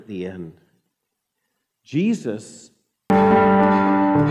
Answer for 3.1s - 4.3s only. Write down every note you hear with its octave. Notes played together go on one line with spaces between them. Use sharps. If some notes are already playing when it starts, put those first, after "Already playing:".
Already playing: G2 G3 A3
G3
D4
D4
D3